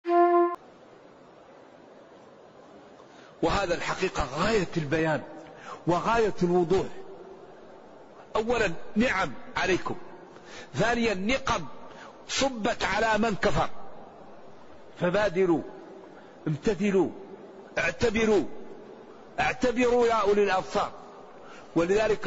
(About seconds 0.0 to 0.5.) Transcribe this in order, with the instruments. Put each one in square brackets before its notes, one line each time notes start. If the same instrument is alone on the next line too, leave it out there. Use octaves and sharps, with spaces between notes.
[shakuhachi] F4